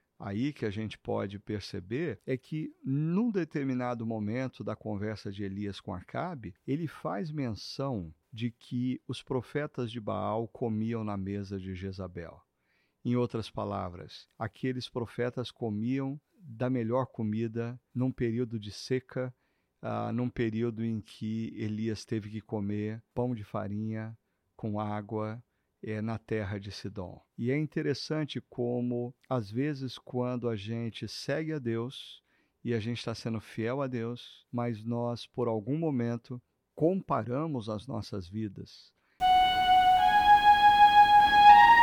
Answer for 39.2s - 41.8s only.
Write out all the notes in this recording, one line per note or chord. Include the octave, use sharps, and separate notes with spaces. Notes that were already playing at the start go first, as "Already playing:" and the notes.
Already playing: F#5
G#5
G#5
A#5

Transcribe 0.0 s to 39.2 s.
aí que a gente pode perceber é que num determinado momento da conversa de Elias com Acabe, ele faz menção de que os profetas de Baal comiam na mesa de Jezabel. Em outras palavras, aqueles profetas comiam da melhor comida num período de seca ah, num período em que Elias teve que comer pão de farinha com água é, na terra de Sidom. E é interessante como, às vezes, quando a gente segue a Deus e a gente está sendo fiel a Deus, mas nós, por algum momento, comparamos as nossas vidas